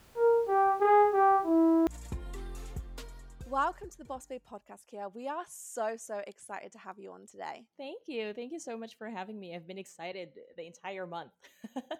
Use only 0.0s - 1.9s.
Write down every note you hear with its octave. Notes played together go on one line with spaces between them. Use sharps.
A#4
G4
G#4
G4
E4